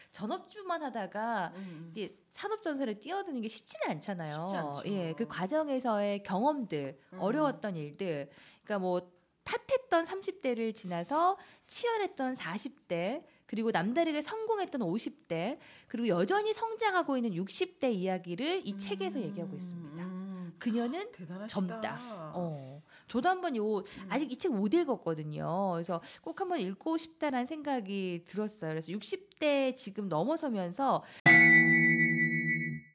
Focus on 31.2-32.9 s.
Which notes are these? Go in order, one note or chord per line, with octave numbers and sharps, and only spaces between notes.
D#2 E3 F5 B6 C#7